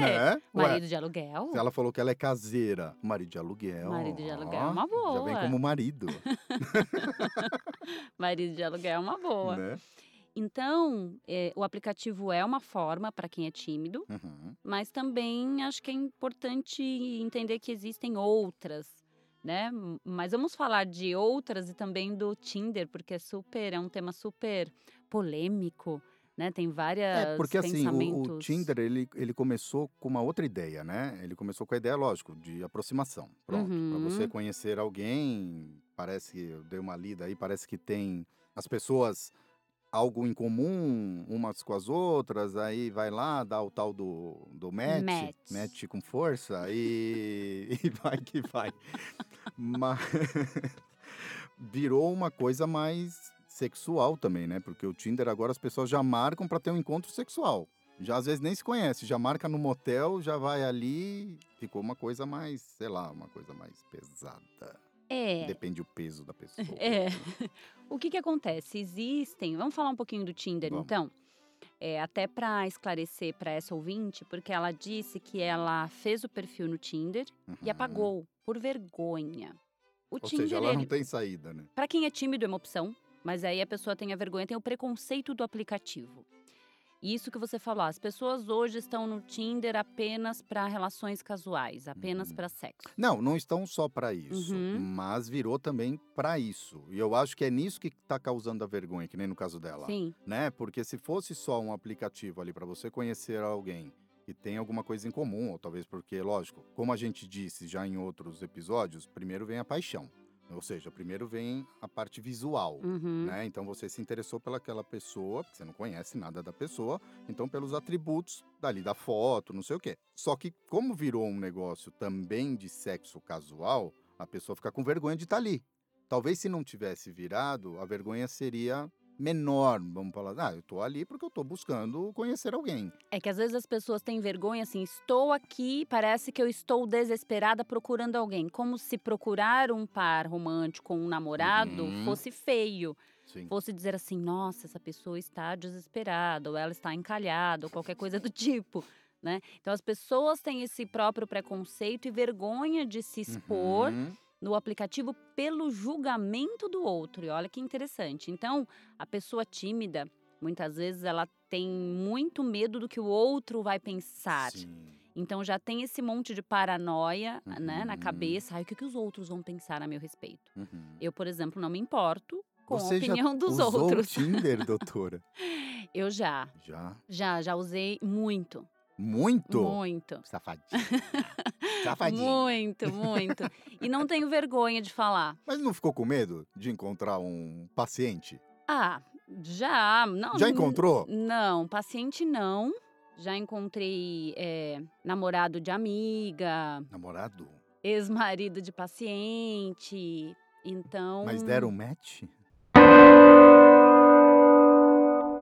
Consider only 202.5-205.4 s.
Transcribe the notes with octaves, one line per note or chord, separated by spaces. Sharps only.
B3 D4 B4 C5